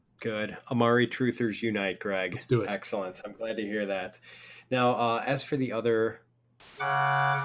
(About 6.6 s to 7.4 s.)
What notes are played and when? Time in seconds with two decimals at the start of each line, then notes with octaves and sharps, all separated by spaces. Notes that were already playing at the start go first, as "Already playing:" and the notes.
6.79 C#3 F#5 D6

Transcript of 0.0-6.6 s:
Good. Amari truthers unite, Greg. Let's do it. Excellent. I'm glad to hear that. Now, uh, as for the other